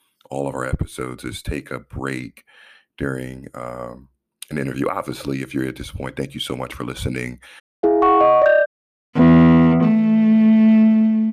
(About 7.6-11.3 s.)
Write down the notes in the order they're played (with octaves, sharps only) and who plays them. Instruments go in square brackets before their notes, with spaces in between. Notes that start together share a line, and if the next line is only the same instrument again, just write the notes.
[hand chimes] E4 G#4 F5
F#5 C#6
D#5
D5 G6
[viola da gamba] E2
A3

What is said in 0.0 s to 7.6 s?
all of our episodes is take a break during um, an interview. Obviously, if you're at this point, thank you so much for listening.